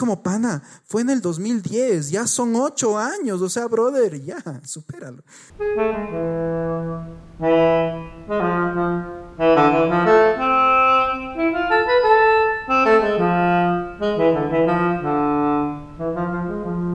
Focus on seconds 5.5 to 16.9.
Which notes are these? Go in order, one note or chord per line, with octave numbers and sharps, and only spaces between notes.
G#4
A3
G#3
E3
E3
G#3
F3
F3
E3
D3
E3
F3
A3
C4
E4
F4
A4
B4
A4
C4
A3
G#3
F3
G#3
E3
D3
E3
F3
D3
E3
F3
F3
G#3
F3